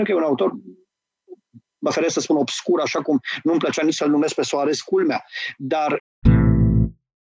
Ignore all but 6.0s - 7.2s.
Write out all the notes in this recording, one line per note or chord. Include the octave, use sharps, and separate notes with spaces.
A#1 A2 C3 E3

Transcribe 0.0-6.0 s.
că e un autor mă feresc să spun obscur, așa cum nu-mi plăcea nici să-l numesc pe Soares culmea, dar,